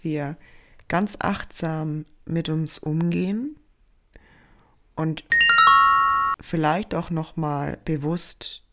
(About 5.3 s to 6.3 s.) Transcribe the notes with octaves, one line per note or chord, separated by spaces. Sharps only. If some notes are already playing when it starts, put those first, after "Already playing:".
A#6
F7
F6
E6
C#6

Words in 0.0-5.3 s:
wir ganz achtsam mit uns umgehen und